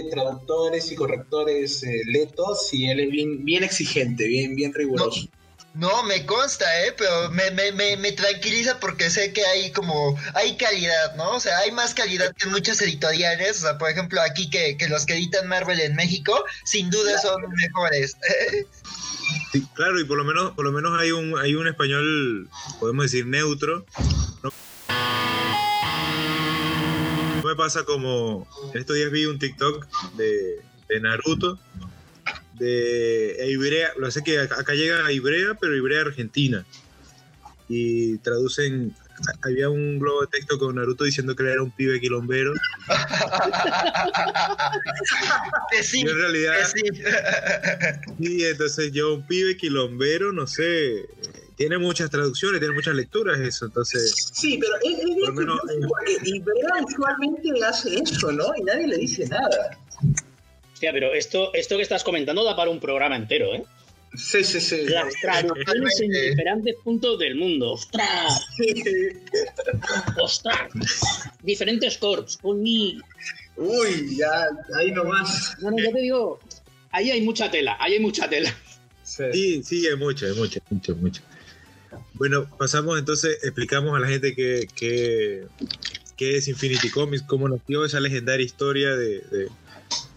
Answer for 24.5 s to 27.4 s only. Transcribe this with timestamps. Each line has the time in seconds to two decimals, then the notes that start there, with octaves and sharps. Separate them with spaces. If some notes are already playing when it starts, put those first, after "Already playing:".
24.89 A2 B3
25.53 G#4
25.82 E2 D#3